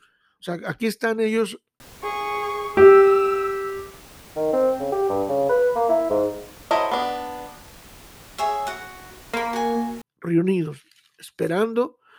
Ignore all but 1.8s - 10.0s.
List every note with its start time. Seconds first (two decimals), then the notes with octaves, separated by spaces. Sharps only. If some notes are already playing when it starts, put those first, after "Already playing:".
2.03 G#4 C#6
2.77 G4 E6
4.36 D#3
4.53 C4
4.80 C#3
4.92 G4
5.09 G2
5.29 C#3
5.49 B4
5.76 A#3
5.89 E4
6.10 G#2
6.71 F#3 E4 A4 C5 D#5
6.91 B3 D4
8.38 G#4 C#5 E5
8.67 F#4 F#5
9.33 A#3 B5 C6
9.53 F#4 G#5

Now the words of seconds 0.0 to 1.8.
o sea, aquí están ellos